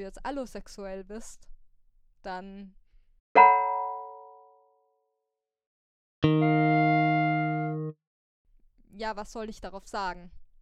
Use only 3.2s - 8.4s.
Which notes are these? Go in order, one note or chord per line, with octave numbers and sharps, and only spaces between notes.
A4 C#5 F#5 A#5 B5
D#3
F5